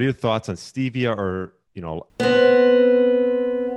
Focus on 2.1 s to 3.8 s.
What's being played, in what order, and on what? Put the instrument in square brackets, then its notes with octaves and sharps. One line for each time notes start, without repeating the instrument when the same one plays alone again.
[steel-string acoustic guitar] B3 C4